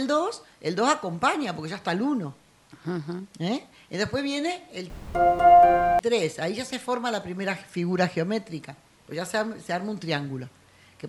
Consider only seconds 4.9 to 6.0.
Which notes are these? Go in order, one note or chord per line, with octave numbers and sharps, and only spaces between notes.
F3 F5
F4 F5
F3 G5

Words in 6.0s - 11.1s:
3, ahí ya se forma la primera figura geométrica, pues ya se, arma- se arma un triángulo, que